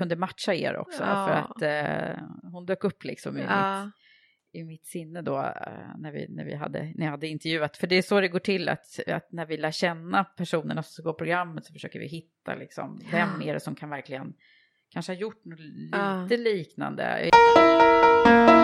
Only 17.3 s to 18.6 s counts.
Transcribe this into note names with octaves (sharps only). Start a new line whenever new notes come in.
A#4
E4
A#4
A#4
A#3
E4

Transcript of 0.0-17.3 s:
kunde matcha er också. Ja. För att eh, hon dök upp liksom i, ja. mitt, i mitt sinne då eh, när, vi, när, vi hade, när jag hade intervjuat. För det är så det går till att, att när vi lär känna personerna som ska gå programmet så försöker vi hitta liksom, vem är det som kan verkligen kanske ha gjort något lite liknande.